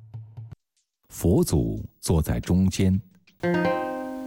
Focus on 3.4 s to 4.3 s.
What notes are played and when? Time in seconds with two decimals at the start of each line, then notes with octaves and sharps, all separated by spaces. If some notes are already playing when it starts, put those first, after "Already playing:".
3.43 F3
3.54 D#4
3.65 C4